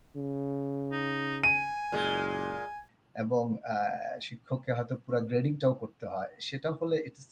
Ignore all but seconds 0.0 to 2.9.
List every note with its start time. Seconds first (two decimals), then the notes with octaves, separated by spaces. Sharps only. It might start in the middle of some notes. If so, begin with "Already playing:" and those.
0.16 C#3
0.92 D#4
1.43 G#5 D#7
1.92 F#1 A#2 G#3
2.27 G#5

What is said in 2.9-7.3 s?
এবং শিক্ষককে হয়তো পুরো গ্রেডিংটাও করতে হয়। সেটা হলে